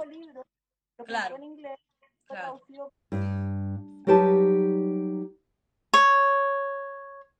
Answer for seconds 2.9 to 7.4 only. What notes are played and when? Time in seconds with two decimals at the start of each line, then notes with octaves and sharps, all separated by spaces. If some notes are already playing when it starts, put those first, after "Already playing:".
3.12 G2
4.07 F#3 G3 D#4 G4 B4 A5
5.94 C#5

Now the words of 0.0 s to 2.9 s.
el libro lo claro, en inglés, fue traducido